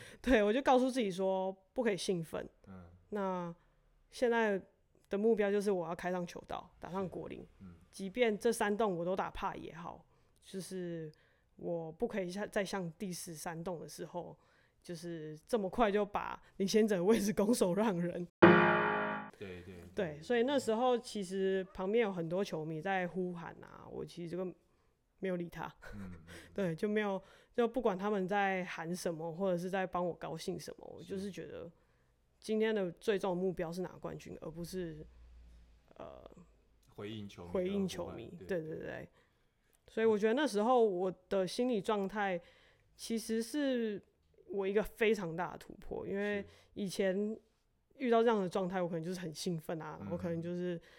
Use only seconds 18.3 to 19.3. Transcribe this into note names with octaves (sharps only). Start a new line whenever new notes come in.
G#1 F3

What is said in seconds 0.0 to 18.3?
对，我就告诉自己说不可以兴奋，嗯，那现在的目标就是我要开上球道，打上果岭，嗯，即便这三洞我都打怕也好，就是。我不可以像在像第十三洞的时候，就是这么快就把领先者的位置拱手让人。